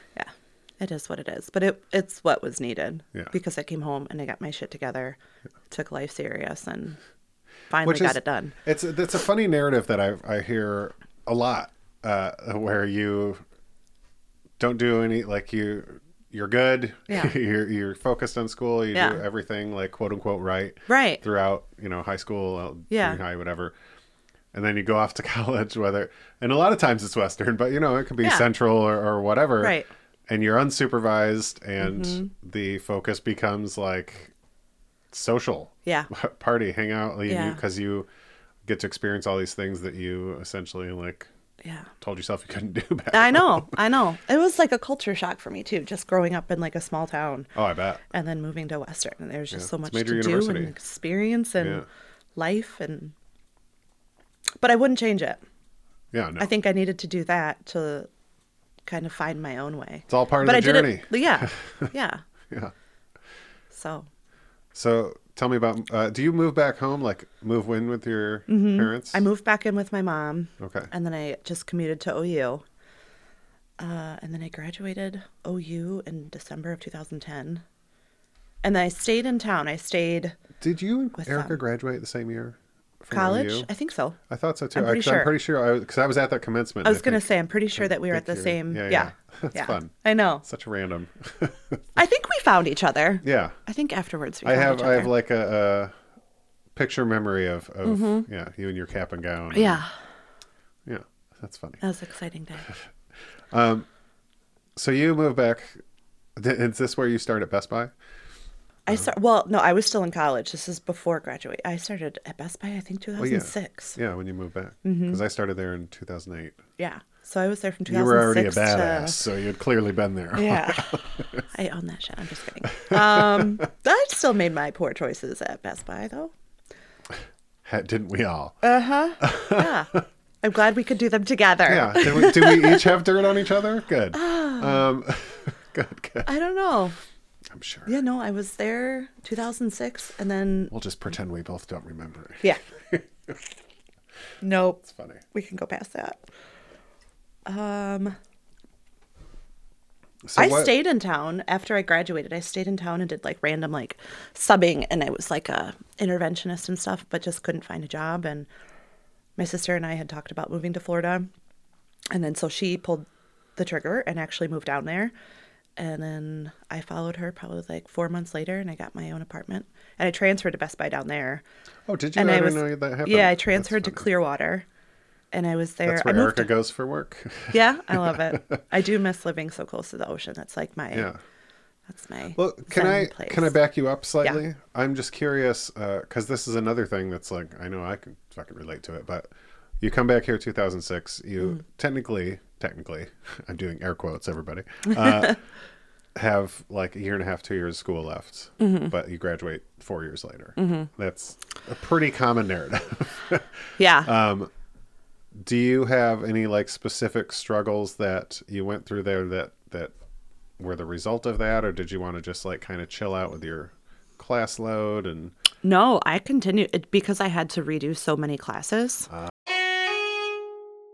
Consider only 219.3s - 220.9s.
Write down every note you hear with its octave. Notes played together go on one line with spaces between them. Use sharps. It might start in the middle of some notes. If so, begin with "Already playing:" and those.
F#4
G#4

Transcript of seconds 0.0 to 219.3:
yeah, it is what it is, but it it's what was needed. Yeah. Because I came home and I got my shit together, took life serious, and finally Which got is- it done. It's it's a funny narrative that I I hear a lot, uh, where you don't do any like you you're good. Yeah. you're you're focused on school. You do everything like quote unquote right. Right. Throughout you know high school, uh, Yeah. junior high, whatever. And then you go off to college, whether and a lot of times it's Western, but you know it could be Yeah. Central or, or whatever. Right. And you're unsupervised, and Mm-hmm. the focus becomes like social Yeah. party, hang out, Yeah. because you get to experience all these things that you essentially like Yeah. told yourself you couldn't do back. I know, I know. It was like a culture shock for me too, just growing up in like a small town. Oh, I bet. and then moving to Western, and there's just Yeah, so much to do and experience and Yeah. life, and but I wouldn't change it. Yeah, no, I think I needed to do that to kind of find my own way. it's all part but of I the journey. didn't. Yeah, yeah. Yeah. So So tell me about. Uh, do you move back home? Like move in with your parents? Mm-hmm. I moved back in with my mom, Okay. and then I just commuted to OU. Uh, and then I graduated OU in December of 2010. And then I stayed in town. I stayed Did you and Erica them. graduate the same year? College. I think so. I thought so too. I'm I- sure. I'm pretty sure because I, was at that commencement. I was gonna say I'm pretty sure that we were at the same. yeah, Yeah, yeah. yeah, That's fun. I know. Such a random. I think we found each other. yeah. I think afterwards we I found have I have like a, a picture memory of, of yeah you and your cap and gown. Mm-hmm. yeah, yeah, that's funny. that was an exciting day. Um, so you moved back. Is this where you start at Best Buy? I start. Well, no, I was still in college. This is before graduate. I started at Best Buy. I think Oh, yeah. 2006. Yeah, when you moved back, Mm-hmm. because I started there in 2008. yeah. So I was there from 2006 You were already a to- badass, so you'd clearly been there. Yeah. I own that shit. I'm just kidding. Um, I still made my poor choices at Best Buy, though. Didn't we all? Uh huh. Yeah. I'm glad we could do them together. yeah. Did we, do we each have dirt on each other? Good. Um, good. Good. I don't know. I'm sure. Yeah, no, I was there 2006, and then We'll just pretend we both don't remember. yeah. nope. It's funny. We can go past that. Um, So I what- stayed in town after I graduated. I stayed in town and did like random like subbing, and I was like a interventionist and stuff, but just couldn't find a job. And my sister and I had talked about moving to Florida, and then so she pulled the trigger and actually moved down there. And then I followed her probably like four months later, and I got my own apartment. And I transferred to Best Buy down there. Oh, did you? and I, I was know that happened. yeah, I transferred to. Clearwater, and I was there. That's where Erica goes for work. yeah, I love it. I do miss living so close to the ocean. That's like my yeah. that's my Well, can I place. can I back you up slightly? I'm just curious because this is another thing that's like I know I can fucking relate to it, but you come back here 2006. You Mm. technically, technically, I'm doing air quotes, everybody. Uh, have like a year and a half, two years of school left, Mm-hmm. but you graduate four years later. That's a pretty common narrative. Yeah. Uh, Do you have any like specific struggles that you went through there that that were the result of that, or did you want to just like kind of chill out with your class load and No, I continued it because I had to redo so many classes